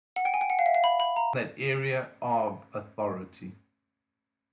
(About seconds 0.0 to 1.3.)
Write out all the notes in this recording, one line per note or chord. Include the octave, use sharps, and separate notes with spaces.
F#5
G5
G#5
G5
F#5
F5
E5
F5
B5
B5
A#5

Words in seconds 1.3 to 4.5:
that area of authority.